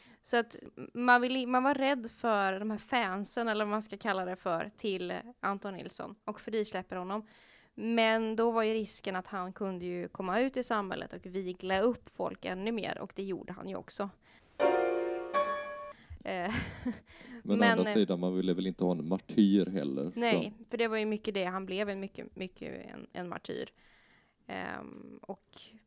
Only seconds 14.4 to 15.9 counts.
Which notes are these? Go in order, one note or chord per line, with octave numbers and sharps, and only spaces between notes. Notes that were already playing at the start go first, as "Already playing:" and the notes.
F4 F#4 G#4 A#4 C5 D5
D5 C#6 G#6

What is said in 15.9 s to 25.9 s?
Eh, Men, Men, å andra eh, sidan, man ville väl inte ha en martyr heller. nej, för det var ju mycket det, han blev en mycket, mycket en, en martyr. Ehm, och